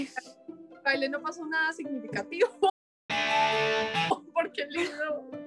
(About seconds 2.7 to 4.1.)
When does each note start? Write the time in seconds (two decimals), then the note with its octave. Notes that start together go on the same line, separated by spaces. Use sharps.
3.11 A3 D4 G#5
3.28 A5
3.52 A4
3.95 E3 G#5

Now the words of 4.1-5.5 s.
porque el libro